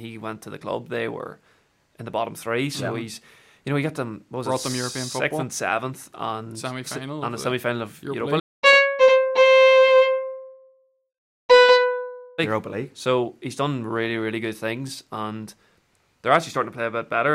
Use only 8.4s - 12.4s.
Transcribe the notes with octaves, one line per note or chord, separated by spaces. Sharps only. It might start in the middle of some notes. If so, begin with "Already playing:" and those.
C#5
C5
C5
B4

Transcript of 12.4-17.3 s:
League. Europa League. So he's done really really good things, and they're actually starting to play a bit better.